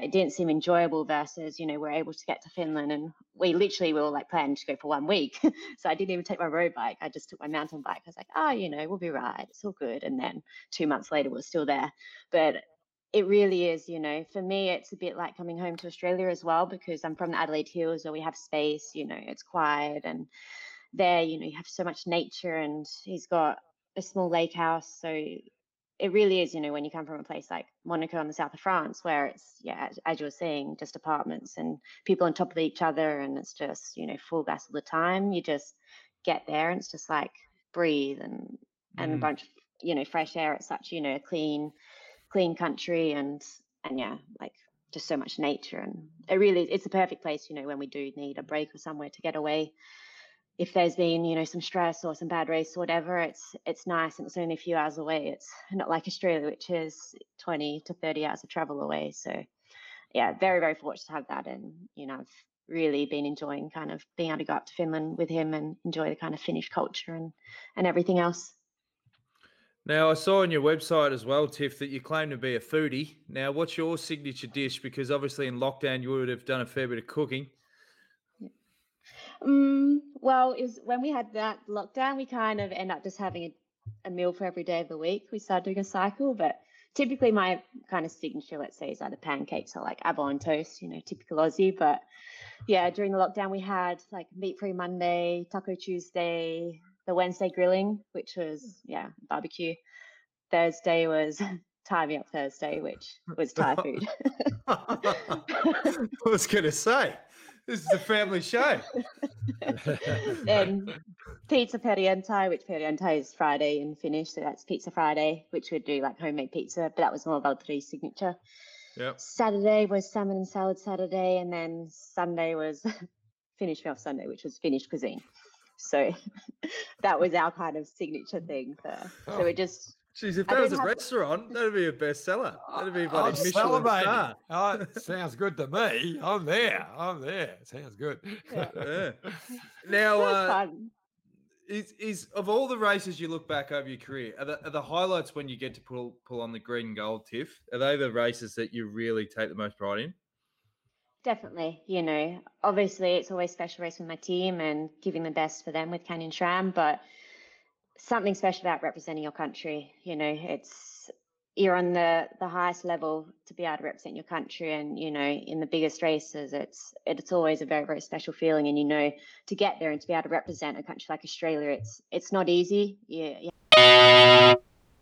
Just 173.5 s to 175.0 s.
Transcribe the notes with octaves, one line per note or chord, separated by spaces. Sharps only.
F#4 D#5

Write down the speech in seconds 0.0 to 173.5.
it didn't seem enjoyable. Versus, you know, we're able to get to Finland, and we literally we were like planning to go for one week. so I didn't even take my road bike. I just took my mountain bike. I was like, oh, you know, we'll be right. It's all good. And then two months later, we're still there. But it really is, you know, for me, it's a bit like coming home to Australia as well because I'm from the Adelaide Hills where we have space, you know, it's quiet and there, you know, you have so much nature, and he's got a small lake house, so it really is, you know, when you come from a place like Monaco in the south of France, where it's, yeah, as, as you were saying, just apartments and people on top of each other, and it's just, you know, full gas all the time. You just get there, and it's just like breathe and and a Mm. bunch of, you know, fresh air. It's such, you know, clean, clean country, and and yeah, like just so much nature, and it really, it's a perfect place, you know, when we do need a break or somewhere to get away if there's been you know some stress or some bad race or whatever it's it's nice and it's only a few hours away it's not like australia which is 20 to 30 hours of travel away so yeah very very fortunate to have that and you know i've really been enjoying kind of being able to go up to finland with him and enjoy the kind of finnish culture and and everything else Now, I saw on your website as well, Tiff, that you claim to be a foodie. Now, what's your signature dish? Because obviously in lockdown, you would have done a fair bit of cooking. Um, well, was when we had that lockdown, we kind of end up just having a, a meal for every day of the week. We started doing a cycle, but typically my kind of signature, let's say, is either pancakes or like avon toast, you know, typical Aussie. But yeah, during the lockdown, we had like meat free Monday, Taco Tuesday, the Wednesday grilling, which was, yeah, barbecue. Thursday was tie me up Thursday, which was Thai food. I was going to say, this is a family show. pizza perjantai, which perjantai is Friday in Finnish, so that's Pizza Friday, which would do like homemade pizza, but that was more Valtteri's signature. Yep. Saturday was salmon and salad Saturday, and then Sunday was Finnish me off Sunday, which was Finnish cuisine. So that was our kind of signature thing. For, so oh. it just Jeez, if I that was a have- restaurant, that'd be a bestseller. That'd be I'm like Michelin celebrating. star. Oh, sounds good to me. I'm there. I'm there. Sounds good. Yeah. Now, uh, is is of all the races you look back over your career, are the, are the highlights when you get to pull pull on the green and gold, Tiff? Are they the races that you really take the most pride in? Definitely, you know, obviously it's always special race with my team and giving the best for them with Canyon SRAM, but something special about representing your country. You know, it's you're on the the highest level to be able to represent your country, and you know, in the biggest races, it's it's always a very very special feeling. And you know, to get there and to be able to represent a country like Australia, it's it's not easy. You you